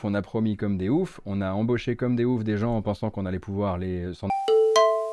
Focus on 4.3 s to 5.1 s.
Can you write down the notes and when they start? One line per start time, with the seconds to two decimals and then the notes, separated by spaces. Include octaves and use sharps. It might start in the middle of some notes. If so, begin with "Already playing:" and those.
Already playing: G5
4.48 A4
4.76 E5 C6